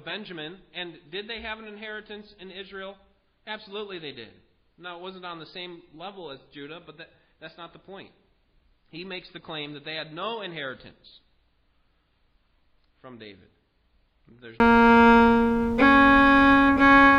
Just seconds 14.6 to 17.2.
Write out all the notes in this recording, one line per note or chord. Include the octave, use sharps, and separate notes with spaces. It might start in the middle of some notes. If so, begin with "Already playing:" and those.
Already playing: A#3
C#4
C#4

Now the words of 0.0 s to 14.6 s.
Benjamin. And did they have an inheritance in Israel? Absolutely they did. Now, it wasn't on the same level as Judah, but that, that's not the point. He makes the claim that they had no inheritance from David. There's